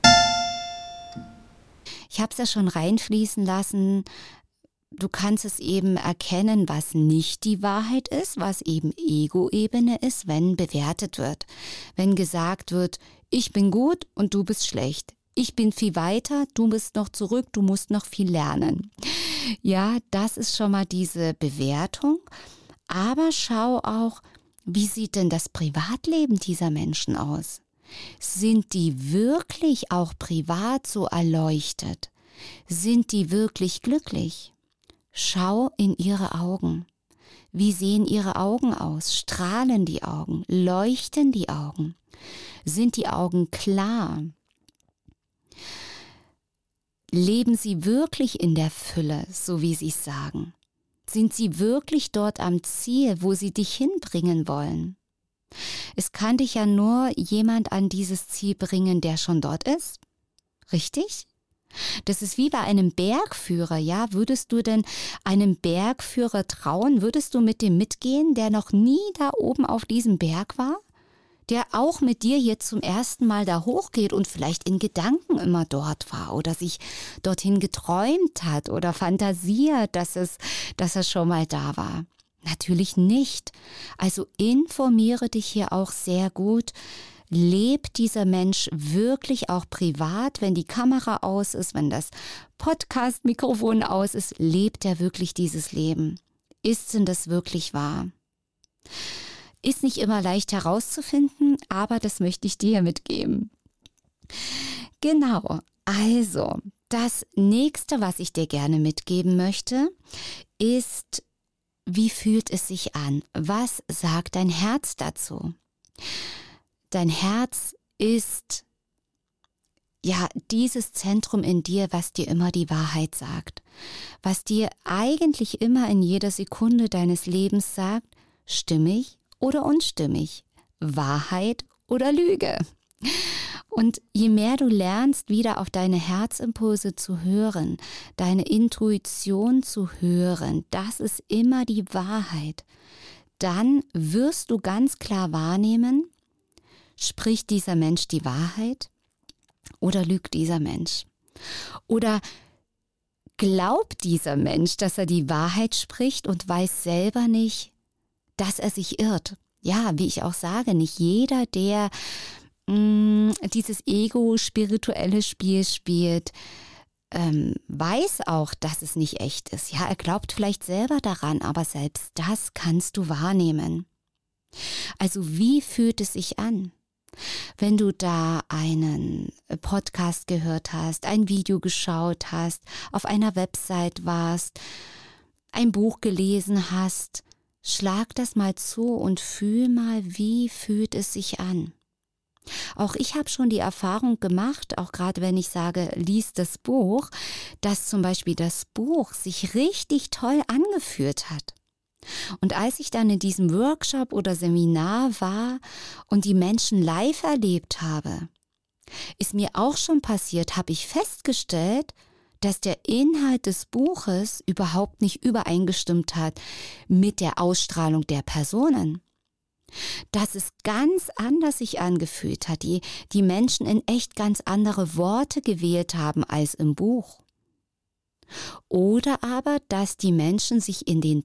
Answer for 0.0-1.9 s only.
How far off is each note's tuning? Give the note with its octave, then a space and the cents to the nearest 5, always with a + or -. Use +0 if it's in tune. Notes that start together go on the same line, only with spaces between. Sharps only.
F5 +0 A5 +0